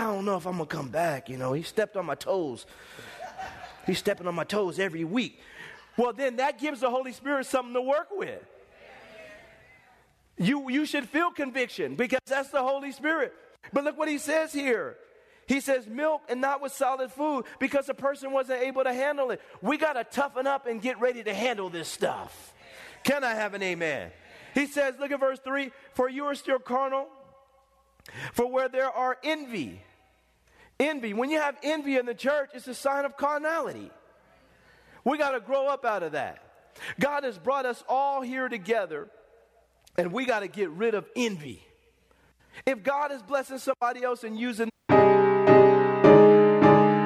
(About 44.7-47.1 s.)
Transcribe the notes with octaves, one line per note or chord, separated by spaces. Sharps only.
C3 G3 D4 G#4 D#5
C3 G3 D4 G#4 D#5
D3 G#3 D#4 G#4 D5
D3 G#3 D#4 G#4 D5